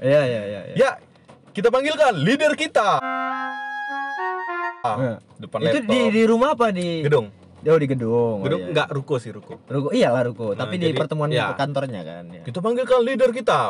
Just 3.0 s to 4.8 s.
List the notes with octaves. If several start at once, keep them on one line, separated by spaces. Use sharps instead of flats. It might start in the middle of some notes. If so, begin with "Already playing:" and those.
Already playing: C4 F5
G#5
C#4
F#4 A#5
A#5
F4
A#5